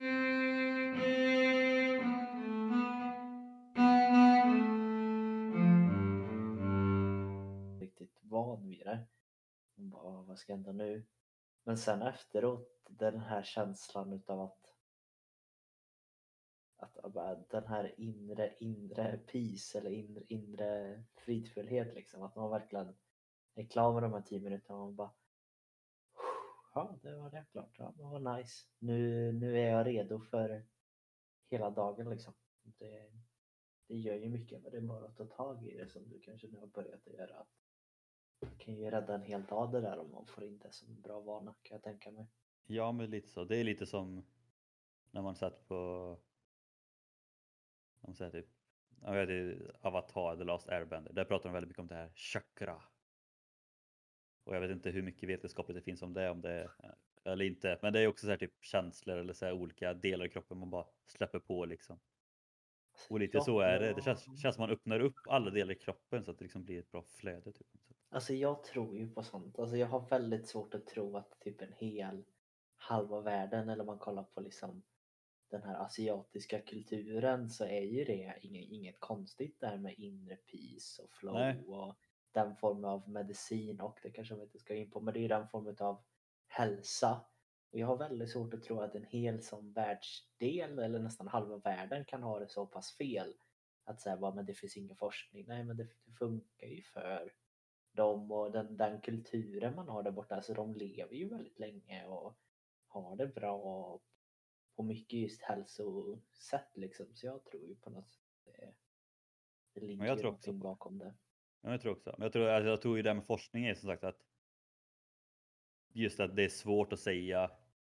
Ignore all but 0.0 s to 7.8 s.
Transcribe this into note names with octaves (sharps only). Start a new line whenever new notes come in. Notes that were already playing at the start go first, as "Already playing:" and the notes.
Already playing: C4
C4
B3
A3
B3
B3
B3
A3
F3
G2
A2
G2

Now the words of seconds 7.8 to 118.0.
riktigt van vid det. Man bara, vad ska hända nu? Men sen efteråt, den här känslan utav att att den här inre, inre peace eller inre, inre fridfullhet liksom. Att man verkligen är klar med de här tio minuterna och man bara Ja, det var det klart. Ja, det var nice. Nu, nu är jag redo för hela dagen liksom. Det, det gör ju mycket men det är bara att ta tag i det som du kanske nu har börjat göra. Det kan ju rädda en hel dag det där om man får in det som en bra vana kan jag tänka mig. Ja men lite så. Det är lite som när man satt på de säger typ jag vet, Avatar, The Last Airbender. Där pratar de väldigt mycket om det här chakra. Och jag vet inte hur mycket vetenskapligt det finns om det, om det eller inte. Men det är också så här typ känslor eller så här olika delar i kroppen man bara släpper på liksom. Och lite ja, så är det. Det känns, känns som man öppnar upp alla delar i kroppen så att det liksom blir ett bra flöde. Typ. Alltså jag tror ju på sånt. Alltså jag har väldigt svårt att tro att typ en hel halva världen eller man kollar på liksom den här asiatiska kulturen så är ju det inget, inget konstigt där med inre peace och flow Nej. och den formen av medicin och det kanske vi inte ska in på men det är den formen av hälsa. Och jag har väldigt svårt att tro att en hel som världsdel eller nästan halva världen kan ha det så pass fel. Att säga men det finns ingen forskning. Nej men det, det funkar ju för dem och den, den kulturen man har där borta. Alltså de lever ju väldigt länge och har det bra på mycket just hälsosätt liksom. Så jag tror ju på något sätt det, det ligger jag tror också bakom det. Ja, jag tror också. Men jag tror, alltså, jag tror ju det med forskning är som sagt att just att det är svårt att säga